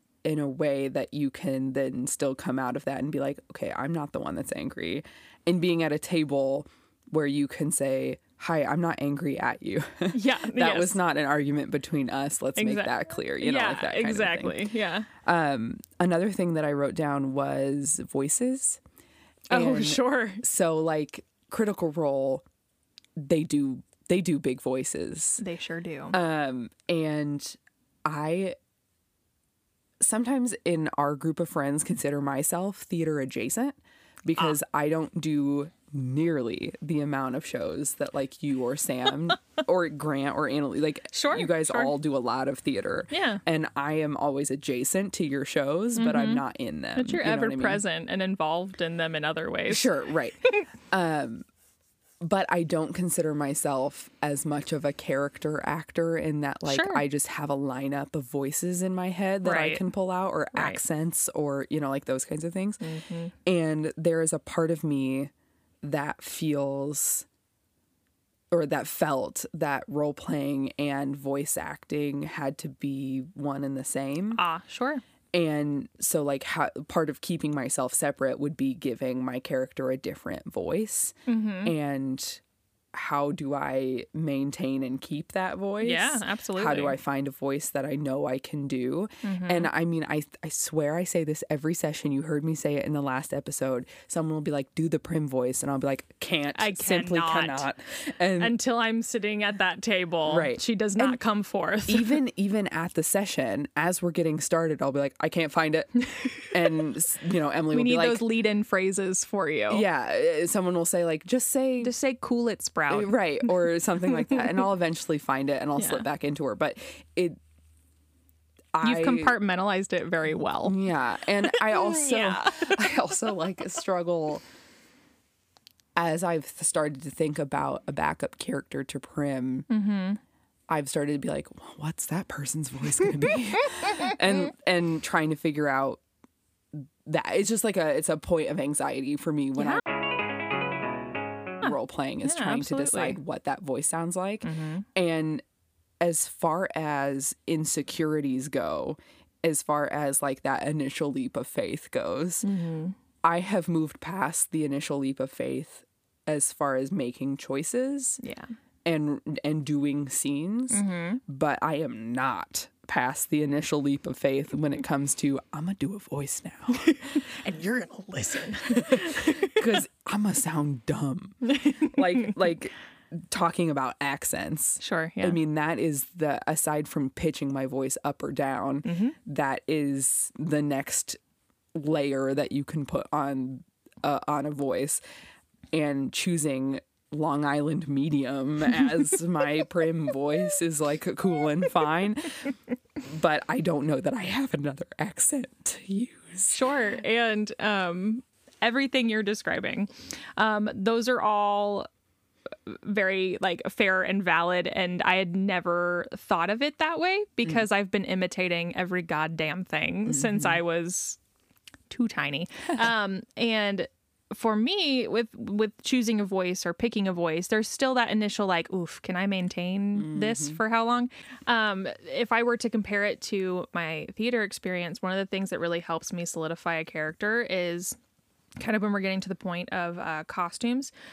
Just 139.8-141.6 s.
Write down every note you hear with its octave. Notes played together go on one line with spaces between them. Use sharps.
C#2 C#3 G#3 E4
C#5
B4
G#2 G#3 G#4
C#4
E4
C#2 C#3 F#3 G#4
B4
E4
C#2 B2 G#3
G#2 G#3 C#4
F#3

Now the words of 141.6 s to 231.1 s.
i'm role playing is Yeah, trying absolutely. Mm-hmm. to decide what that voice sounds like and as far as insecurities go as far as like that initial leap of faith goes Mm-hmm. i have moved past the initial leap of faith as far as making choices yeah and and doing scenes Mm-hmm. but i am not past the initial leap of faith when it comes to i'm gonna do a voice now. And you're gonna listen. Because i'm gonna sound dumb. Like like talking about accents. Sure yeah. I mean, that is the aside from pitching my voice up or down, Mm-hmm. that is the next layer that you can put on uh, on a voice, and choosing Long Island medium as my prim voice is like cool and fine, but I don't know that I have another accent to use. Sure. And um, everything you're describing, um, those are all very like fair and valid and I had never thought of it that way because I've been imitating every goddamn thing since I was too tiny. um and for me with with choosing a voice or picking a voice there's still that initial like oof can i maintain this for how long? Um if i were to compare it to my theater experience one of the things that really helps me solidify a character is kind of when we're getting to the point of uh, costumes.